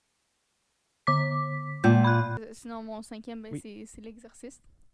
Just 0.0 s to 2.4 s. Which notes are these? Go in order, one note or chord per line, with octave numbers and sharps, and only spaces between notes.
D3 D6 B6
A#2 G#3 G6
B5 F#6